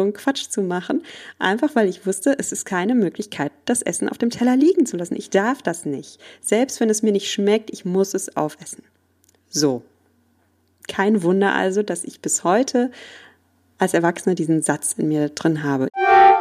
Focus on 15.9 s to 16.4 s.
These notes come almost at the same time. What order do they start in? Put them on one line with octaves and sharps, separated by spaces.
G5 F#4 G4 F5 A4